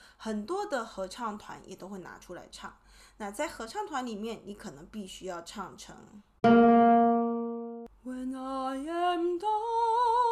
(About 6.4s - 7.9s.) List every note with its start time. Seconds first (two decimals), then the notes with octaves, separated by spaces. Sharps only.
6.44 A#3